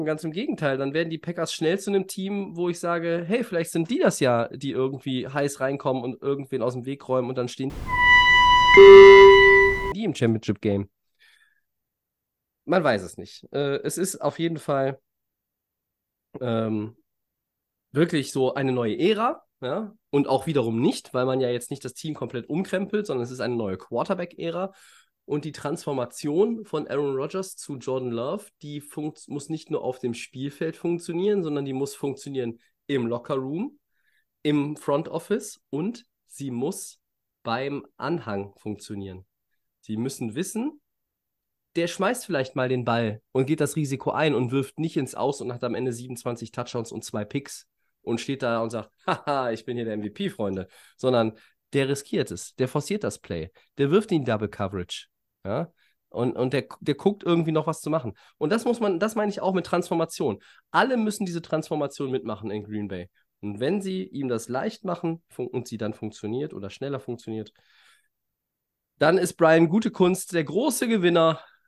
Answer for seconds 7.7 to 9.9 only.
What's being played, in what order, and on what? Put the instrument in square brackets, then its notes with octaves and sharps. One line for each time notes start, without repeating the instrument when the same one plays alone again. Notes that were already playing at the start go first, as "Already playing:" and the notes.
[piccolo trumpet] B5
[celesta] G4 C7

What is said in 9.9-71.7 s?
die im Championship-Game. Man weiß es nicht. Äh, es ist auf jeden Fall ähm, wirklich so eine neue Ära. Ja? Und auch wiederum nicht, weil man ja jetzt nicht das Team komplett umkrempelt, sondern es ist eine neue Quarterback-Ära. Und die Transformation von Aaron Rodgers zu Jordan Love, die muss nicht nur auf dem Spielfeld funktionieren, sondern die muss funktionieren im Lockerroom, im Front Office und sie muss beim Anhang funktionieren. Sie müssen wissen, der schmeißt vielleicht mal den Ball und geht das Risiko ein und wirft nicht ins Aus und hat am Ende 27 Touchdowns und zwei Picks und steht da und sagt, haha, ich bin hier der MVP, Freunde, sondern der riskiert es, der forciert das Play, der wirft ihn Double Coverage, ja, und, und der, der guckt irgendwie noch was zu machen. Und das muss man, das meine ich auch mit Transformation. Alle müssen diese Transformation mitmachen in Green Bay. Und wenn sie ihm das leicht machen und sie dann funktioniert oder schneller funktioniert, dann ist Brian Gute Kunst der große Gewinner